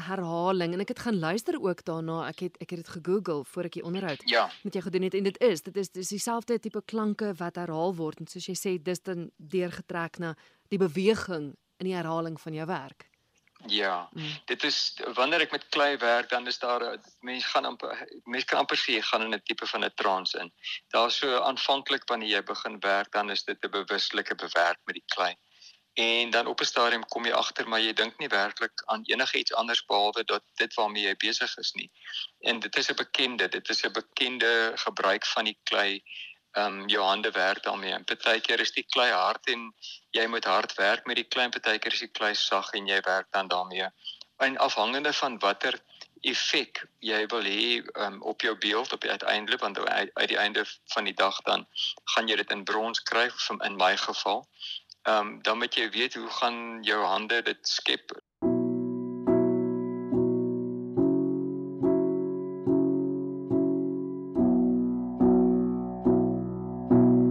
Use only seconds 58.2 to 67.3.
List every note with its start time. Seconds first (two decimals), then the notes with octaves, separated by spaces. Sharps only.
58.42 B2 F#3 E4
59.27 B2 F#3 E4
60.12 B2 F#3 E4
60.97 C#3 F#3 E4
61.81 C#3 F#3 E4
62.66 C#3 F#3 E4
63.50 C#3 F#3 E4
64.35 B1 B2 F#3 E4
65.20 B1 B2 F#3 E4
66.05 B1 B2 F#3 E4
66.90 B1 B2 F#3 E4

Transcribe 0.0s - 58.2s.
herhaling en ek het gaan luister ook daarna. Ek het ek het dit gegoogel voor ek die onderhoud ja. met jou gedoen het en dit is dit is dis dieselfde tipe klanke wat herhaal word en soos jy sê dis dan deurgetrek na die beweging in die herhaling van jou werk. Ja. Mm. Dit is wanneer ek met klei werk dan is daar mense gaan amper mense kan amper sê jy gaan in 'n tipe van 'n trance in. Daar's so aanvanklik wanneer jy begin werk dan is dit 'n bewuslike bewerk met die klei. En dan op 'n stadium kom jy agter maar jy dink nie werklik aan enigiets anders behalwe dat dit waarmee jy besig is nie. En dit is 'n bekende, dit is 'n bekende gebruik van die klei ehm um, jou hande werk daarmee. En partykeer is die klei hard en jy moet hard werk met die klein partykeer is die klei sag en jy werk dan daarmee. En afhangende van watter effek jy wil hê um, op jou beeld op die uiteinde want uit, uit die einde van die dag dan gaan jy dit in brons kry of in my geval. Ehm um, dan moet jy weet hoe gaan jou hande dit skep